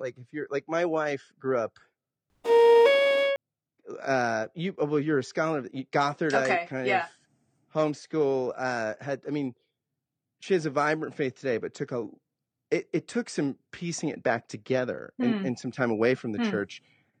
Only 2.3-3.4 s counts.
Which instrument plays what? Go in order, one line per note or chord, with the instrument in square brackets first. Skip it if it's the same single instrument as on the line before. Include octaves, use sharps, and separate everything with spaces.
[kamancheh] A#4
C#5